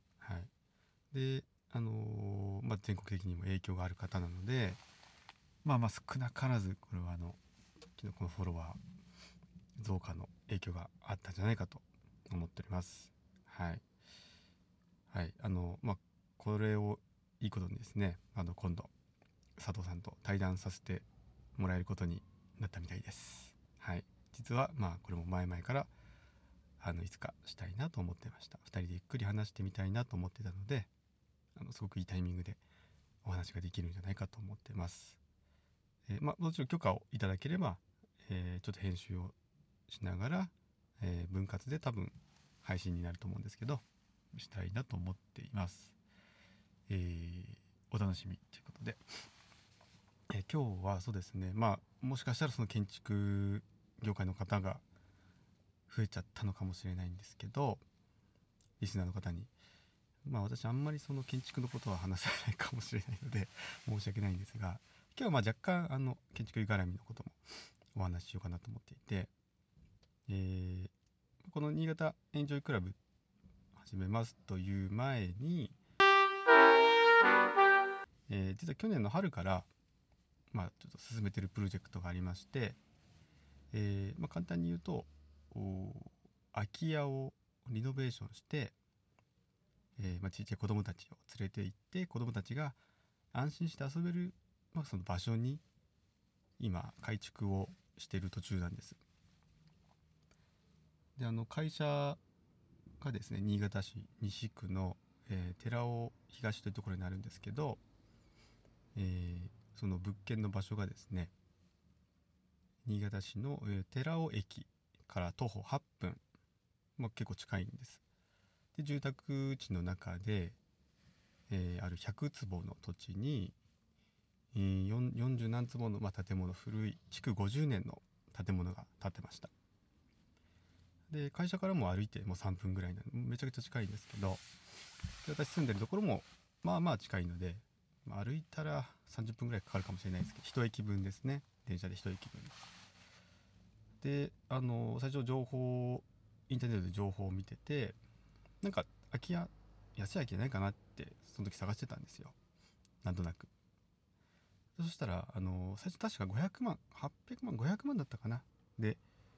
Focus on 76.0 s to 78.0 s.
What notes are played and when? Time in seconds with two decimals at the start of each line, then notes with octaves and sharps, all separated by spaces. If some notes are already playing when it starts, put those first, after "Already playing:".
Already playing: G4
76.47 C#4 E4 G4 A#4
77.21 G3 B3 D4 F#4
77.56 G4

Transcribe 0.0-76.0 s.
はい、であの、まあ、全国的にも影響がある方なので。まあまあ少なからずこれはあの昨日このフォロワー増加の影響があったんじゃないかと思っております。はい、はい、あのまあこれをいいことにですねあの今度佐藤さんと対談させてもらえることになったみたいです。はい。実はまあこれも前々からあのいつかしたいなと思ってました。2人でゆっくり話してみたいなと思ってたので あのすごくいいタイミングでお話ができるんじゃないかと思ってます、えーまあもちろん許可をいただければ、えーちょっと編集をしながら、えー分割で多分配信になると思うんですけどしたいなと思っています。えーお楽しみということで、えー今日はそうですね。まあもしかしたらその建築業界の方が増えちゃったのかもしれないんですけどリスナーの方に。まあ私あんまりその建築のことは話せないかもしれないので申し訳ないんですが今日はまあ若干あの建築絡みのこともお話ししようかなと思っていて、えーこの新潟エンジョイクラブ始めますという前に、